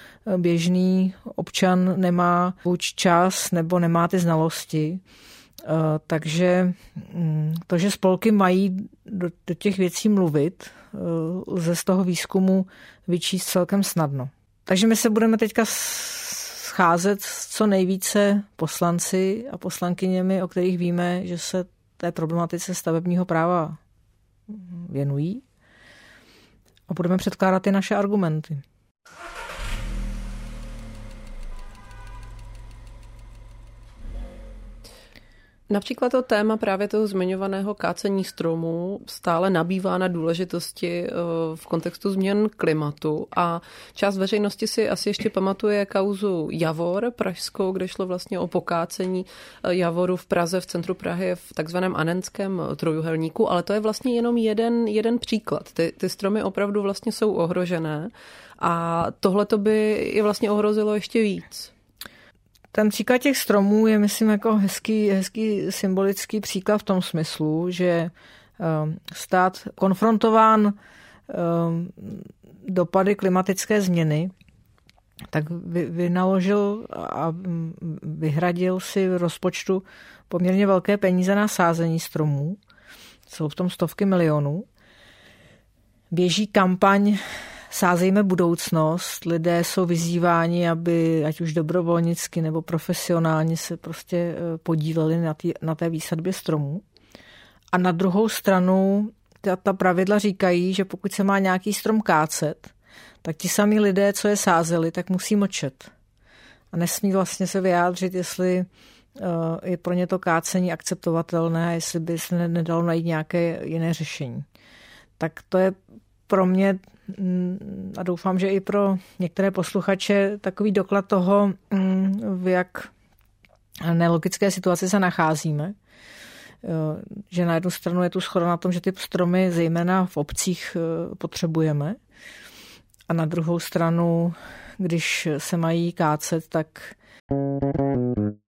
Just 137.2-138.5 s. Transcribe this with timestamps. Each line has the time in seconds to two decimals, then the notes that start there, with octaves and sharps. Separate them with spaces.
137.31 C#3
137.62 C#3
137.74 E3
137.79 C#3
137.94 B2
138.17 G#2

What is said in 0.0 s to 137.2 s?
eh, běžný občan nemá buď čas nebo nemá ty znalosti. Eh, takže mm, to, že spolky mají do, do těch věcí mluvit, eh, lze z toho výzkumu vyčíst celkem snadno. Takže my se budeme teďka scházet s co nejvíce poslanci a poslankyněmi, o kterých víme, že se té problematice stavebního práva věnují a budeme předkládat i naše argumenty. Například to téma právě toho zmiňovaného kácení stromů stále nabývá na důležitosti eh, v kontextu změn klimatu a část veřejnosti si asi ještě pamatuje kauzu Javor pražskou, kde šlo vlastně o pokácení eh, Javoru v Praze, v centru Prahy, v takzvaném Anenském trojuhelníku, ale to je vlastně jenom jeden, jeden příklad. Ty, ty stromy opravdu vlastně jsou ohrožené a tohle to by je vlastně ohrozilo ještě víc. Ten příklad těch stromů je, myslím, jako hezký, hezký symbolický příklad v tom smyslu, že um, stát konfrontován um, dopady klimatické změny, tak vynaložil a vyhradil si v rozpočtu poměrně velké peníze na sázení stromů, jsou v tom stovky milionů. Běží kampaň Sázejme budoucnost. Lidé jsou vyzýváni, aby ať už dobrovolnicky nebo profesionálně se prostě eh, podíleli na, tý, na té výsadbě stromů. A na druhou stranu ta, ta pravidla říkají, že pokud se má nějaký strom kácet, tak ti sami lidé, co je sázeli, tak musí mlčet. A nesmí vlastně se vyjádřit, jestli eh, je pro ně to kácení akceptovatelné, jestli by se nedalo najít nějaké jiné řešení. Tak to je pro mě a doufám, že i pro některé posluchače takový doklad toho, mm, v jak nelogické situaci se nacházíme. Že na jednu stranu je tu schoda na tom, že ty stromy zejména v obcích eh, potřebujeme a na druhou stranu, když se mají kácet, tak,